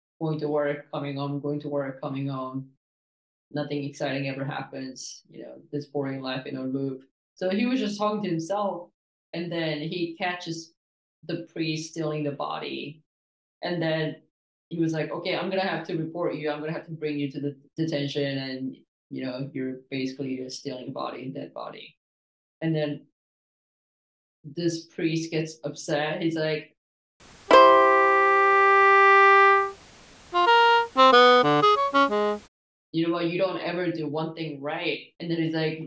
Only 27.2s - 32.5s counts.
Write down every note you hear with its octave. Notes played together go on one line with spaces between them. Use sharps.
E4 G4 C5
F4
A#4
C4
B3
D3
G#4
C#5
C#4
G#3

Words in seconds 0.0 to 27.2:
going to work, coming home, going to work, coming home. Nothing exciting ever happens, you know, this boring life in a loop. So he was just talking to himself. And then he catches the priest stealing the body. And then he was like, okay, I'm to have to report you. I'm to have to bring you to the detention. And, you know, you're basically just stealing a body, dead body. And then this priest gets upset. He's like,